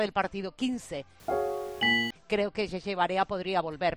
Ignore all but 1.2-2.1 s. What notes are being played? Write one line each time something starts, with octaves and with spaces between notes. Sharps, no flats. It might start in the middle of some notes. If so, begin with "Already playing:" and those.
F#4 G#4 C#5 F5
A#2 G#5 B6 F#7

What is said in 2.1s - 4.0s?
creo que Gege Barea podría volver.